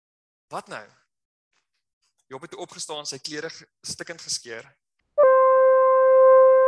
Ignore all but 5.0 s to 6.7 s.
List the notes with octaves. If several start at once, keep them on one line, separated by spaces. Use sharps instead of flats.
D5
C5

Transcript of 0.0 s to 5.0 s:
wat nou? Job het opgestaan, sy klere stikkend geskeur